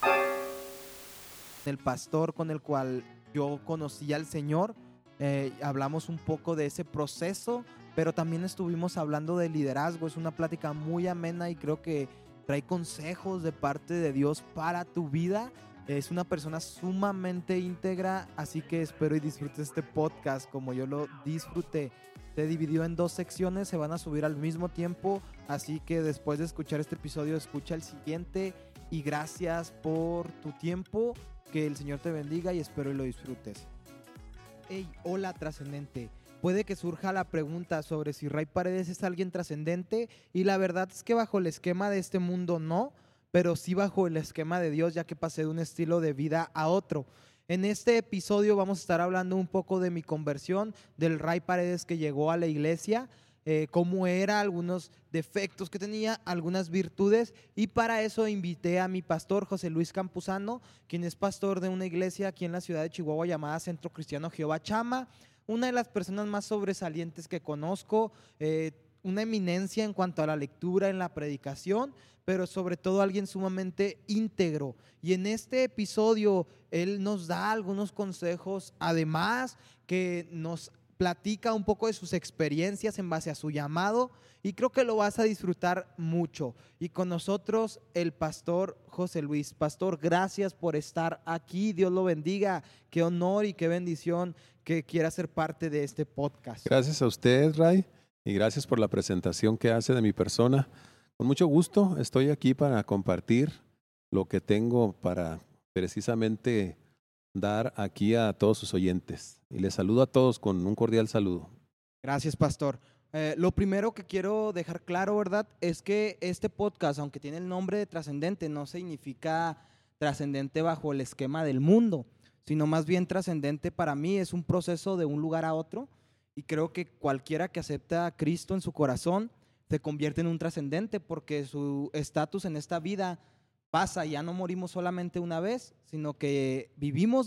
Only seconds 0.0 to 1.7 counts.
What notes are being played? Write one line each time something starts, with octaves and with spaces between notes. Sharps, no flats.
G4 C#5 F5 G5 A5 D#6